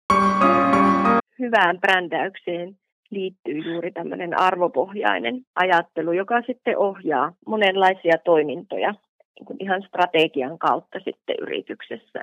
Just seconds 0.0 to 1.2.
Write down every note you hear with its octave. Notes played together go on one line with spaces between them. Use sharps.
G3 C#6
C#4 F4 D#6
G3 C#6
A#3 D#6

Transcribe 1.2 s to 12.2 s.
hyvään brändäykseen liittyy juuri tämmöinen arvopohjainen ajattelu, joka sitten ohjaa monenlaisia toimintoja ihan strategian kautta sitten yrityksessä.